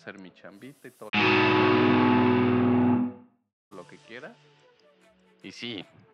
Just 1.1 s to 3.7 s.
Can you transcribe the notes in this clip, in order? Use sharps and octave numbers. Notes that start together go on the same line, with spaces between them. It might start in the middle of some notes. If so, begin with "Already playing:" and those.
G#2 B2